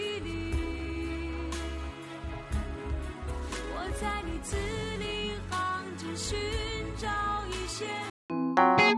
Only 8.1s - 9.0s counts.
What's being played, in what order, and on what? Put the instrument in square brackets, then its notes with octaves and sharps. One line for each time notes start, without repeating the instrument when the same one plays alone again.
[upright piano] E3 [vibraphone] C4
[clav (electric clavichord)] F#3 [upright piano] F4 G5 C6
[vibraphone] A#3 A5 [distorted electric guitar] G#4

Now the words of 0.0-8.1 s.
里，我在你字里行间。寻找一些